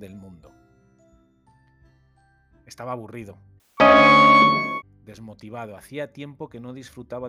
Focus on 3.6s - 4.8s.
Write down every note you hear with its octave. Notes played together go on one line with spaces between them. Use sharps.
D2 C#4 D#5 C#6